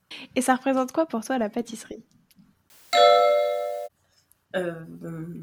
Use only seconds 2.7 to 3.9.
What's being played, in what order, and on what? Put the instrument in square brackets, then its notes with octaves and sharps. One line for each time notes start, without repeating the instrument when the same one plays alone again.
[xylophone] B4 D5 F5 E6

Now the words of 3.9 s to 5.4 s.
Euh,